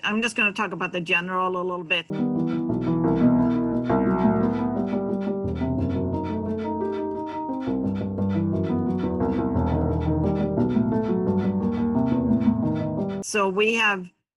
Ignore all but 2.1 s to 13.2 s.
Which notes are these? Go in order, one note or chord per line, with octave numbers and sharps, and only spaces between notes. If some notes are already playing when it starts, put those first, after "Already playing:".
Already playing: D#3 G3
B3
E3
E3
B1
E3
C2
B2
E4
E4
B2
C2
F#3
A2
B3
B3
G3
G3
G3
G3
E1
C3
F#1
F#2
D#4
A3
A3
D#4
G4
D#4
D#4
D#4
C4
C2
G2
G2
G2
E3
F#2
B3
F#3
E2
C2
C2
E1
D#3
E1
D#3
G3
G3
B1
A2
A3
F#3
G2
G2
D#2
D#2
C3
E2
A2
A2
D#3
D#3
G3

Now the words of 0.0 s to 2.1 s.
I'm just going to talk about the general a little bit.